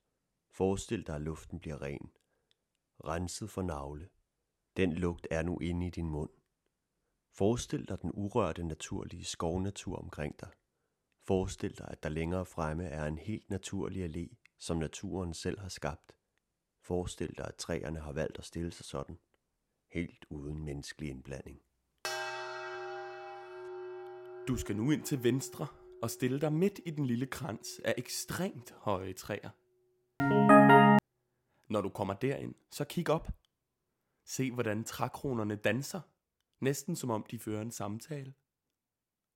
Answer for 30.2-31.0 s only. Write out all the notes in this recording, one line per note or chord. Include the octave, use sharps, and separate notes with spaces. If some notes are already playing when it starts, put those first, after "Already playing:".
Already playing: C#3 F5 A#5
G#3
C#3 D#5 G#5
G#3 F5 A#5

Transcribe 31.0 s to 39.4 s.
Når du kommer derind, så kig op. Se, hvordan trækronerne danser, næsten som om de fører en samtale.